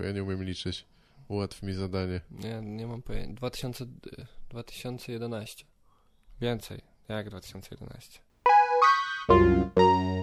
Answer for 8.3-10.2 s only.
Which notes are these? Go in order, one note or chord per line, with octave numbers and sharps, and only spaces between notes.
B4 G#5
C#6 D#6 F#6 G6 B6
C2 F#2 F4
F#2 A#5